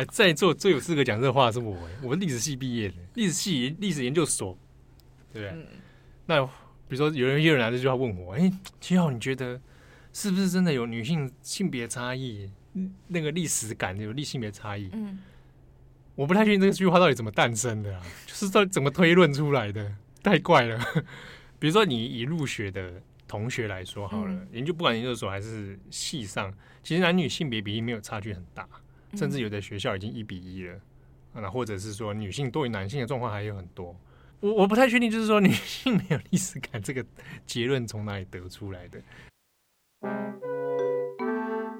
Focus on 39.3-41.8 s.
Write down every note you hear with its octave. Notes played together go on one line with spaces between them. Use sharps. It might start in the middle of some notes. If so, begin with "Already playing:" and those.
C3 G3 G#3
C#3 B4
G4
A3 B3 G4 A4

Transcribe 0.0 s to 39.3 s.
哎、啊，在座最有资格讲这话的是我，我是历史系毕业的，历史系历史研究所，对不对？嗯、那比如说有人有人来这句话问我，哎，七号，你觉得是不是真的有女性性别差异？那个历史感有历性别差异？嗯，我不太确定这句话到底怎么诞生的啊，就是到底怎么推论出来的，太怪了。比如说你以入学的同学来说好了，嗯、研究不管研究所还是系上，其实男女性别比例没有差距很大，甚至有的学校已经一比一了。那、嗯、或者是说女性多于男性的状况还有很多。我我不太确定，就是说女性没有历史感这个结论从哪里得出来的？